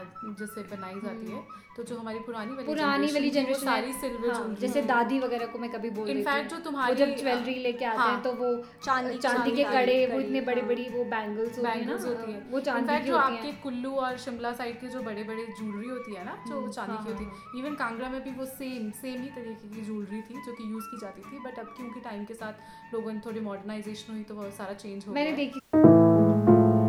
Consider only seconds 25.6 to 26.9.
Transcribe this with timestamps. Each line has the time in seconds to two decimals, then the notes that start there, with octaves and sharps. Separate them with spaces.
25.73 D#4
25.83 A2 E3 E4
26.16 G#3
26.47 A2 F3 F4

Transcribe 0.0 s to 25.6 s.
जैसे बनाई जाती है तो जो हमारी पुरानी वाली हम्म। पुरानी वाली जनरेशन सारी सिल्वर हाँ, जैसे दादी वगैरह को मैं कभी बोल इनफैक्ट जो तुम्हारी जब ज्वेलरी लेके आते हैं हाँ, तो वो चांदी- चांदी के कड़े वो इतने बड़ी हाँ। बड़ी वो बैंगल्स होती है बैंगल्स होती है। वो चांदी जो आपके कुल्लू और शिमला साइड के जो बड़े बड़े ज्वेलरी होती है ना जो हम्म, चांदी हाँ, की होती है। इवन कांगड़ा में भी वो सेम सेम ही तरीके की ज्वेलरी थी जो कि यूज़ की जाती थी बट अब क्योंकि टाइम के साथ लोगों ने थोड़ी मॉडर्नाइजेशन हुई तो वो सारा चेंज हो मैंने देखी